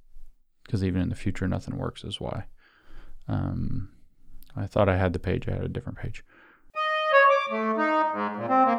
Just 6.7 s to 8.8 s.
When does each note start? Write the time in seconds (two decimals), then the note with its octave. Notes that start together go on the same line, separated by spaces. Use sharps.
6.75 D#5
7.12 C#5
7.29 D6
7.50 A3
7.77 D#4
8.11 G#2
8.36 A#2
8.48 C4
8.65 A#3